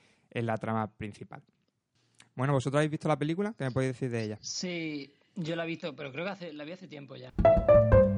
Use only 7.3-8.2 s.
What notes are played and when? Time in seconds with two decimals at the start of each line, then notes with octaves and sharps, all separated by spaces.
7.39 E3
7.45 E5
7.57 F3
7.68 D5
7.74 A2
7.92 G2 C5